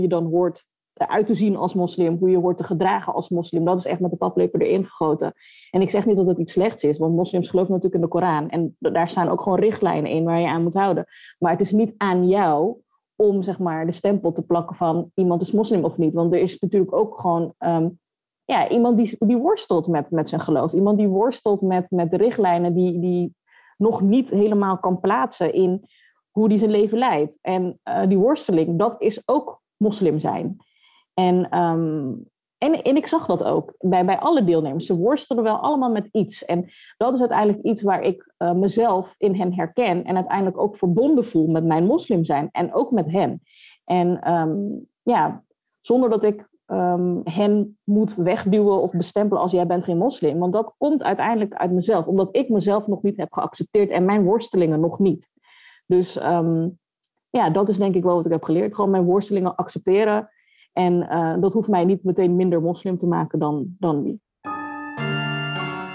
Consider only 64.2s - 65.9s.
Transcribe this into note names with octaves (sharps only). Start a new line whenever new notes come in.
D4 G#5 A5 D#6
D3 G3 A3 A#3 F5
F#2 F#5 C#6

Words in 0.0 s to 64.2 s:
je dan hoort eruit te zien als moslim, hoe je hoort te gedragen als moslim. Dat is echt met de paplepel erin gegoten. En ik zeg niet dat het iets slechts is, want moslims geloven natuurlijk in de Koran. En daar staan ook gewoon richtlijnen in waar je aan moet houden. Maar het is niet aan jou om zeg maar, de stempel te plakken van iemand is moslim of niet. Want er is natuurlijk ook gewoon um, ja, iemand die, die worstelt met, met zijn geloof. Iemand die worstelt met, met de richtlijnen die, die nog niet helemaal kan plaatsen in hoe die zijn leven leidt. En uh, die worsteling, dat is ook moslim zijn. En, um, en, en ik zag dat ook bij, bij alle deelnemers. Ze worstelen wel allemaal met iets. En dat is uiteindelijk iets waar ik uh, mezelf in hen herken. En uiteindelijk ook verbonden voel met mijn moslim zijn. En ook met hen. En um, ja, zonder dat ik um, hen moet wegduwen of bestempelen als jij bent geen moslim. Want dat komt uiteindelijk uit mezelf. Omdat ik mezelf nog niet heb geaccepteerd en mijn worstelingen nog niet. Dus ja, dat is denk ik wel wat ik heb geleerd. Gewoon mijn worstelingen accepteren. En uh, dat hoeft mij niet meteen minder moslim te maken dan, dan wie ik